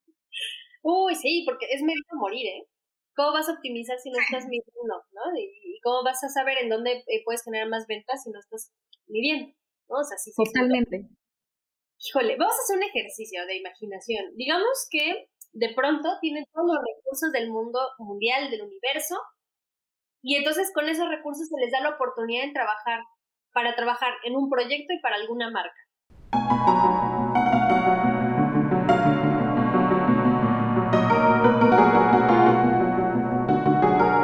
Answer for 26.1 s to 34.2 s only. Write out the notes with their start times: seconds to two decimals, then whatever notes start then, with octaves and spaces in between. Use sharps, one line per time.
26.33 B2 G#5
26.50 B2 B5
26.67 F#3 A#5
26.84 F#3
27.01 B2
27.18 B2
27.35 B2 F#5
27.46 F#5
27.52 B2 F5
27.70 F#3 F#5
27.86 F#3
28.03 B2
28.20 B2
28.38 D3
28.55 D3
28.71 F#3
28.89 F#3 F5
29.05 D3
29.23 D3
29.40 B2
29.57 B2
29.74 F#3
29.91 F#3
30.08 B2
30.25 B2
30.42 A#2
30.59 A#2
30.76 F#3
30.92 F#3 D#5
31.10 A#2 A#4
31.27 A#2
31.44 B2 B4
31.61 B2 A#4
31.72 F#4
31.78 F#3 G#4
31.95 F#3 F#4
32.12 B2 F#4
32.29 B2 F4
32.46 B2 F#4
32.63 B2
32.80 F#3
32.97 F#3
33.14 B2
33.31 B2
33.48 D3 F#4
33.66 D3 F#4
33.82 F#3 G#4
33.99 F#3 A#4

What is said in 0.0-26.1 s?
Uy, sí, porque es medio morir, ¿eh? ¿Cómo vas a optimizar si no estás midiendo, no? Y, cómo vas a saber en dónde eh, puedes generar más ventas si no estás midiendo, ¿no? O sea, sí, Totalmente. Híjole, vamos a hacer un ejercicio de imaginación. Digamos que de pronto tienen todos los recursos del mundo mundial, del universo, y entonces con esos recursos se les da la oportunidad de trabajar, para trabajar en un proyecto y para alguna marca